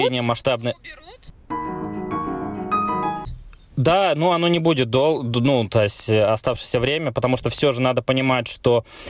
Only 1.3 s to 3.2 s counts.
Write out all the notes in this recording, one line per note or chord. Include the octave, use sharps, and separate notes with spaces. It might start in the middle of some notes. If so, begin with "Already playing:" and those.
D#2 B5
D#3 F#3
G#2
F#3
D#2 C#6
C#3 F#3
G#2
F#3
G#2 D#6
D#3 F#3 B5
G#5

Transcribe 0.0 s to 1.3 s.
не менее масштабный...